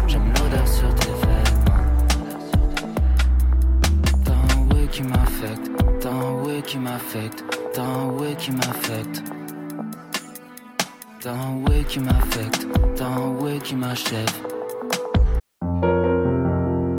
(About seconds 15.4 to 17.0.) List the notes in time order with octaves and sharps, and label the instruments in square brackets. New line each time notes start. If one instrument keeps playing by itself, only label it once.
[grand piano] F2
F3 A#4 C#5
C4 A#4
C3
F2
F3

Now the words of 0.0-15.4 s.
J'aime l'odeur sur tes vêtements. T'as un way qui m'affecte, t'as un way qui m'affecte, t'as un way qui m'affecte. T'as un way qui m'affecte, t'as un way qui m'achève.